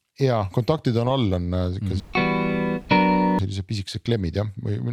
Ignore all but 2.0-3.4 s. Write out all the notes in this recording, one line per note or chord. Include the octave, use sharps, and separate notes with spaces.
E3 G3 B3 F#4
F#3 B3 D4 A#4